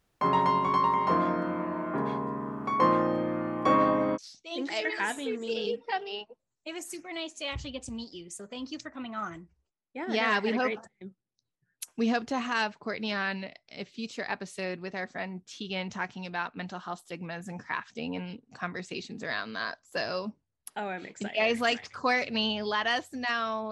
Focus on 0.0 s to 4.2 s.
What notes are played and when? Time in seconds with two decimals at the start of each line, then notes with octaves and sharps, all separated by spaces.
0.21 F2 C#3 F#3 C6
0.33 A#5
0.46 C6
0.65 C#6
0.74 C6
0.84 A#5
0.94 C6
1.07 F#2 F3 A#3 D#4 C6
1.93 D#2 C#3 G#3
2.67 C#6
2.80 A#2 F3 C4 D#4 C6
3.65 F2 C#3 G#3 C4 D#4 C#6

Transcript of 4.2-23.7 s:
Thank Thanks you for having me. Coming. It was super nice to actually get to meet you. So thank you for coming on. Yeah. Yeah. We hope we hope to have Courtney on a future episode with our friend Tegan talking about mental health stigmas and crafting and conversations around that. So Oh, I'm excited. If you guys liked Courtney, let us know.